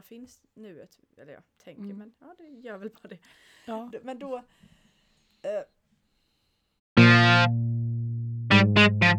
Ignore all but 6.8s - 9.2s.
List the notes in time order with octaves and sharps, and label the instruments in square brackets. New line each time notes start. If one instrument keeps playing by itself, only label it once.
[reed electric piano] A#2 [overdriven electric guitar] F3
[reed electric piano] G#2 [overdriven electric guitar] G3
[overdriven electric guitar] G#3
F3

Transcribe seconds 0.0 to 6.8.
finns nuet, eller ja, tänker Mm. men ja det gör väl bara det. Ja. Men då eh,